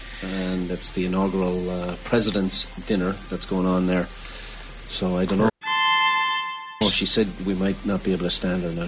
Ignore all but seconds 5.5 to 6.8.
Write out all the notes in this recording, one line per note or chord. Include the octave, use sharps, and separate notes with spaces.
A5 C6